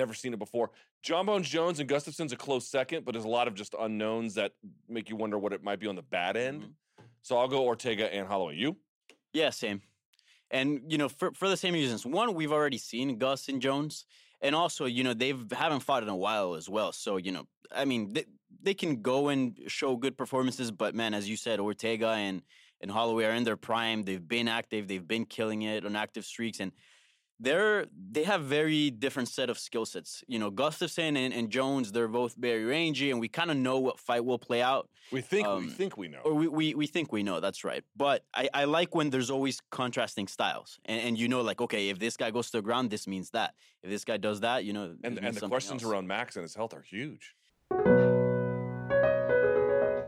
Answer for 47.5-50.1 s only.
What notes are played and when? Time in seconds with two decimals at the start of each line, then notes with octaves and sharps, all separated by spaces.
47.71 F#4
47.79 G#4
47.85 B2 F#3 B4
48.90 C#5
49.03 D#5
49.29 B4
49.43 G#4
49.56 G#4
49.69 C#5
49.82 D#5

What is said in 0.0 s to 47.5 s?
Never seen it before. Jon Bones Jones and Gustafsson's a close second, but there's a lot of just unknowns that make you wonder what it might be on the bad end. Mm-hmm. So I'll go Ortega and Holloway. You? Yeah, same. And you know, for for the same reasons. One, we've already seen Gus and Jones and also you know they haven't fought in a while as well. So you know i mean they, they can go and show good performances but man as you said ortega and and holloway are in their prime. They've been active. They've been killing it on active streaks. And they're they have very different set of skill sets. You know, Gustafsson and, and Jones, they're both very rangy, and we kind of know what fight will play out. We think um, we think we know, or we, we we think we know. That's right. But I, I like when there's always contrasting styles, and, and you know, like okay, if this guy goes to the ground, this means that. If this guy does that, you know, and and the questions else. around Max and his health are huge.